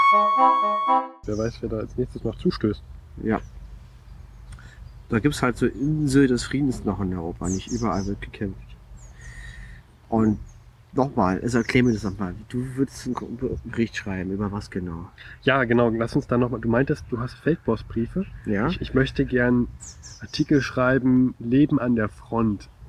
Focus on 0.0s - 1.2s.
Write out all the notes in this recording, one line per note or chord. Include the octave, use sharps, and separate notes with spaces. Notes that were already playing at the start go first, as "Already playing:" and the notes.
Already playing: C#6
G#3
C4 E4
G#3
C4 E4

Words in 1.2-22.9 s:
Wer weiß, wer da als nächstes noch zustößt. Ja. Da gibt's halt so Insel des Friedens noch in Europa. Nicht überall wird gekämpft. Und nochmal, also erklär mir das nochmal. Du würdest einen Bericht schreiben. Über was genau? Ja, genau. Lass uns da nochmal. Du meintest, du hast Feldpostbriefe. Ja? Ich, ich möchte gern Artikel schreiben, Leben an der Front.